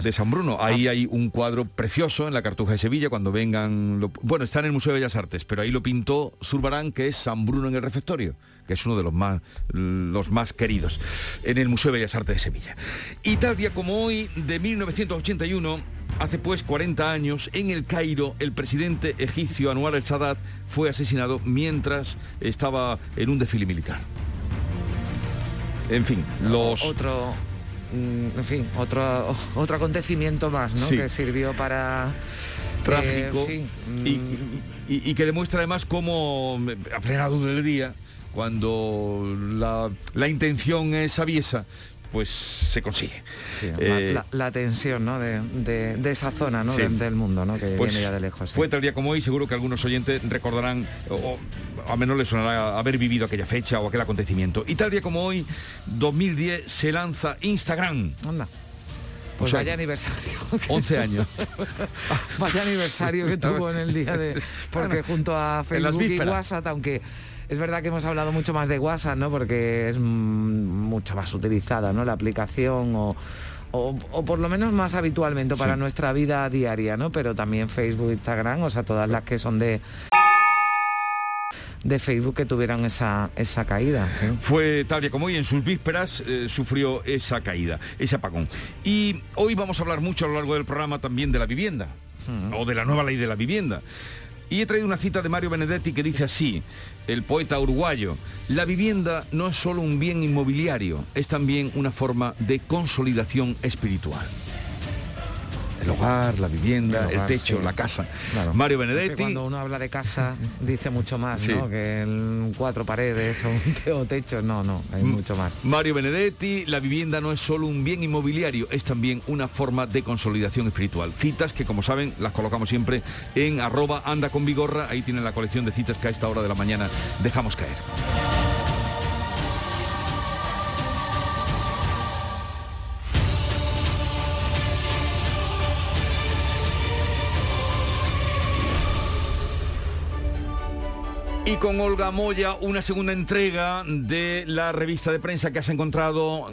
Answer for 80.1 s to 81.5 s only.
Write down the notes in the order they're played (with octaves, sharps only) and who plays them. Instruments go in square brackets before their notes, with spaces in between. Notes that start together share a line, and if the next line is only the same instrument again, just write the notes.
[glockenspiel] G#5 A#5 D#6 A6 C#7 D#7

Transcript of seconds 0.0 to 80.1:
de San Bruno. Ahí hay un cuadro precioso en la Cartuja de Sevilla, cuando vengan... lo- bueno, está en el Museo de Bellas Artes, pero ahí lo pintó Zurbarán, que es San Bruno en el refectorio, que es uno de los más, los más queridos, en el Museo de Bellas Artes de Sevilla. Y tal día como hoy, de 1981, hace pues 40 años, en el Cairo, el presidente egipcio Anwar el Sadat fue asesinado mientras estaba en un desfile militar. En fin, los... Otro, mm, en fin, otro, otro acontecimiento más, ¿no? Sí. Que sirvió para... trágico eh, en fin, y, y- y- y que demuestra además cómo a plena luz del día cuando la, la intención es aviesa pues se consigue sí, Eh, la, la tensión, ¿no? De, de- de esa zona, ¿no? Sí. De- del mundo, ¿no? Que pues viene ya de lejos. sí. fue tal día como hoy seguro que algunos oyentes recordarán o, o a menos les sonará haber vivido aquella fecha o aquel acontecimiento y tal día como hoy 2010 se lanza Instagram Anda. Pues O sea, vaya aniversario. 11 años Vaya aniversario que tuvo en el día de... Porque junto a En las Facebook y. WhatsApp, aunque es verdad que hemos hablado mucho más de WhatsApp, ¿no? Porque es mucho más utilizada, ¿no? La aplicación o... O, o por lo menos más habitualmente para Sí. nuestra vida diaria, ¿no? Pero también Facebook, Instagram, o sea, todas las que son de,